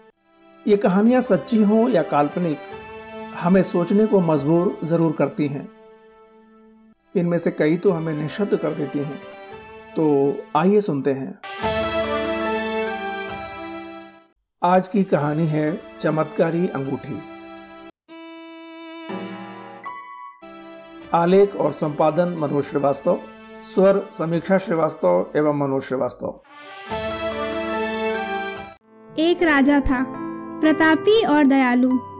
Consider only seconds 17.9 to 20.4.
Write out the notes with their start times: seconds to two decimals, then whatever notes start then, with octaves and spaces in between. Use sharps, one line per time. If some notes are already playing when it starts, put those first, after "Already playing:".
18.09 E4
19.09 A#2 F#3 G3
19.84 B5 C#6 B6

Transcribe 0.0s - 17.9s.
ये कहानियाँ सच्ची हों या काल्पनिक, हमें सोचने को मजबूर ज़रूर करती हैं। इनमें से कई तो हमें निशब्द कर देती हैं। तो आइए सुनते हैं। आज की कहानी है चमत्कारी अंगूठी।